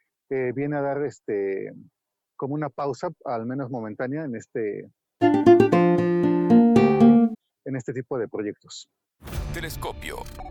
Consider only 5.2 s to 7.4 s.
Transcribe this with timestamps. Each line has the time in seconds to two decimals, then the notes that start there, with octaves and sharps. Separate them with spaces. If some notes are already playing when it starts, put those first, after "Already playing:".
5.21 D4 F4
5.34 G4
5.46 D4 F4
5.60 G4
5.72 F3 C5
5.98 F3
6.23 D4
6.50 A#3
6.76 D2 G4
7.00 A#3